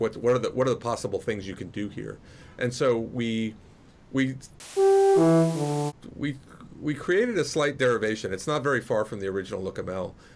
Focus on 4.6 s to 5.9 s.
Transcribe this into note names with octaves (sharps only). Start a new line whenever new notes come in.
G4
E3
D3